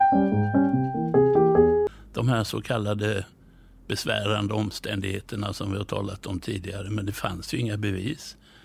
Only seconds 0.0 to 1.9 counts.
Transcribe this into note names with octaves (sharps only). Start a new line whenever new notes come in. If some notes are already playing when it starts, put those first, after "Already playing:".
Already playing: G5
G3 C#4
G#2
G3 C#4
C3
E3 A#3
C3 G#4
E3 A#3 G4
E2 G#4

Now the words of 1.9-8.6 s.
de här så kallade besvärande omständigheterna som vi har talat om tidigare. Men det fanns ju inga bevis.